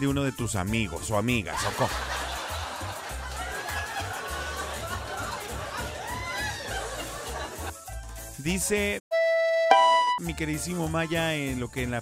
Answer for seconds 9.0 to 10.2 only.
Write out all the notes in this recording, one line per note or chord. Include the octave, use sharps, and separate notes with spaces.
E5
G5 B5